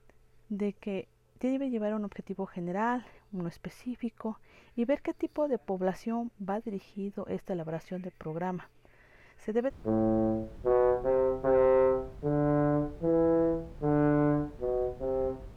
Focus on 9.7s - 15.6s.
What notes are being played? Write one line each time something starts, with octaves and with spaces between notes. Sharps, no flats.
A2
B2
C3
C3
D3
E3
D3
B2
C3